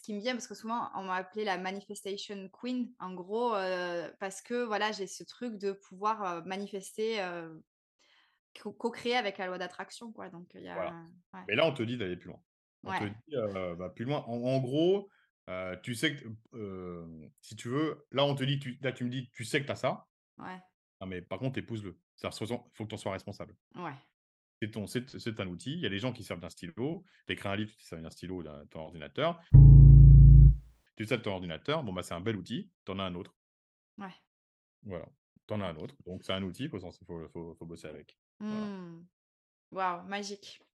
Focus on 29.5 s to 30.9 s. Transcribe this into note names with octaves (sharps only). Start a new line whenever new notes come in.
A1 C#3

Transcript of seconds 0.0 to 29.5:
qui me vient parce que souvent on m'a appelé la manifestation queen, en gros, euh, parce que voilà, j'ai ce truc de pouvoir euh, manifester, euh, co-créer avec la loi d'attraction, quoi. Donc il y a. Mais là, on te dit d'aller plus loin. On te dit, va plus loin. En, gros, tu sais que, si tu veux, là, on te dit, tu, là, tu me dis, tu sais que tu as ça. Ouais. Non, mais par contre, épouse-le. Il faut que tu en sois responsable. Ouais c'est un outil. Il y a des gens qui servent d'un stylo. Tu écris un livre, tu serves d'un stylo d'un ton ordinateur.